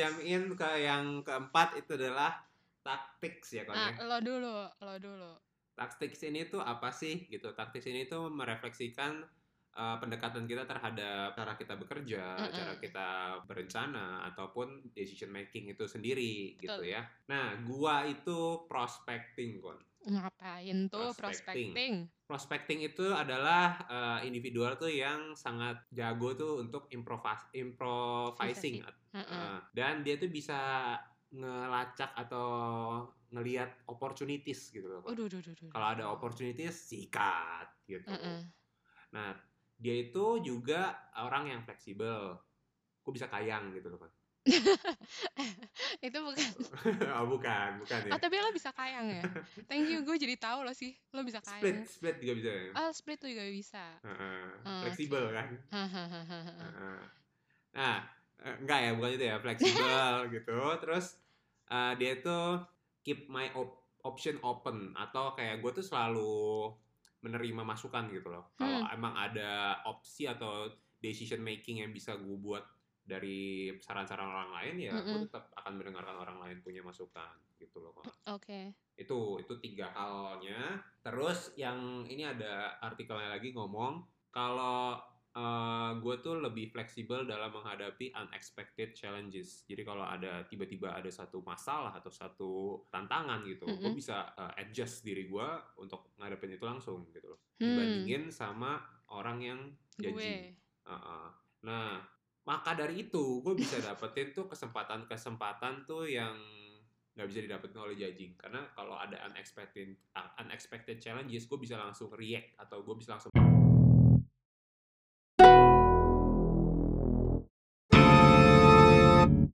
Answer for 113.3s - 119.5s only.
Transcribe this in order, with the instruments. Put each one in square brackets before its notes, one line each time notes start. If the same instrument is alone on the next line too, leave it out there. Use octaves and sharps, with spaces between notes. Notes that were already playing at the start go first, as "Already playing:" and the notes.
[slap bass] E1 A2
[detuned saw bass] E1 [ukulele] F#4 B4
[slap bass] F#1 D2 C#3 [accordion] F3 A4 D#6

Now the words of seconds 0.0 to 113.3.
jump in ke yang keempat itu adalah tactics ya, Kon Ah, ya. lo dulu, lo dulu. Tactics ini tuh apa sih gitu? Tactics ini tuh merefleksikan uh, pendekatan kita terhadap cara kita bekerja, Mm-mm. cara kita berencana ataupun decision making itu sendiri gitu Betul. ya. Nah, gua itu prospecting, Kon. Ngapain tuh Prospecting. prospecting? Prospecting itu adalah uh, individual tuh yang sangat jago tuh untuk improvis improvising. Uh, dan dia tuh bisa ngelacak atau ngelihat opportunities gitu loh. Kalau ada opportunities sikat gitu. Heeh. Nah, dia itu juga orang yang fleksibel. Gue bisa kayang gitu loh, Pak. Itu bukan. oh, bukan, bukan ya. Oh, tapi lo bisa kayang ya? Thank you, gue jadi tahu lo sih. Lo bisa Split, kayang. split juga bisa ya. Oh, split tuh juga bisa. Heeh, Oh, fleksibel kan. Hahaha. Heeh. Nah, eh, enggak ya, bukan itu ya, fleksibel gitu. Terus eh, dia tuh keep my op- option open atau kayak gue tuh selalu menerima masukan gitu loh. Kalau Hmm. emang ada opsi atau decision making yang bisa gue buat dari saran-saran orang lain ya, gue Mm-mm. tetap akan mendengarkan orang lain punya masukan gitu loh. Oke. Itu itu tiga halnya. Terus yang ini ada artikelnya lagi ngomong kalau gue tuh lebih fleksibel dalam menghadapi unexpected challenges. Jadi kalau ada tiba-tiba ada satu masalah atau satu tantangan gitu, gue Mm-mm. bisa uh, adjust diri gue untuk ngadepin itu langsung gitu loh. Hmm. Dibandingin sama orang yang judging. gue Uh-uh. Nah, maka dari itu gue bisa dapetin tuh kesempatan-kesempatan tuh yang nggak bisa didapetin oleh judging. Karena kalau ada unexpected uh, unexpected challenges gue bisa langsung react atau gue bisa langsung